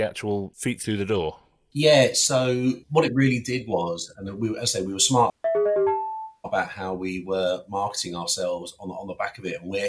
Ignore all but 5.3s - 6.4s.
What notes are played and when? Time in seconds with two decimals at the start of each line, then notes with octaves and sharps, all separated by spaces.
5.44 E5
5.55 G#4
5.65 D#5
5.76 G4
5.87 A5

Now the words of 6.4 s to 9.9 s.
about how we were marketing ourselves on the, on the back of it and where